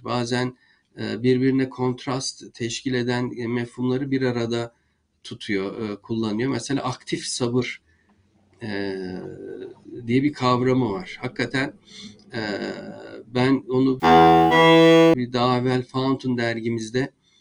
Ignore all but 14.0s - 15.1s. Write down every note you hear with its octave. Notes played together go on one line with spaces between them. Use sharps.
E2
E3